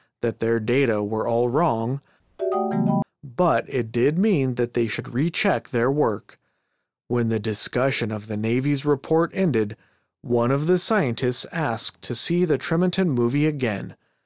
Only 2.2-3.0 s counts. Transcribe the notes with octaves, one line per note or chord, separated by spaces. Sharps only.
F#4 G4 D5 E5
A3 D5 F#5 G5 D#6
C#3 E3 F#3 G3 A3 B3
D#5 G5 B5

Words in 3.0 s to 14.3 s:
but it did mean that they should recheck their work. When the discussion of the Navy's report ended, one of the scientists asked to see the Tremonton movie again.